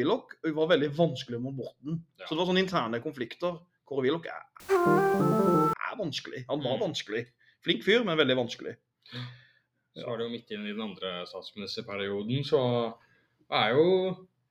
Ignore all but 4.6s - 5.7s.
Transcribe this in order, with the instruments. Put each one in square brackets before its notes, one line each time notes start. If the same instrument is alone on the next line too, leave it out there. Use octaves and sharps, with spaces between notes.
[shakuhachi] G4
F4
[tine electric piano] D#3 G3
[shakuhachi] G4
[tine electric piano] G3
[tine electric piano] D3 F3 [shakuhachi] A4
[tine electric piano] A3
G3
F3
D#3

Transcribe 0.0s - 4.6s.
Willoch var veldig vanskelig mot Borten. Ja. Så det var sånne interne konflikter. Kåre Willoch er,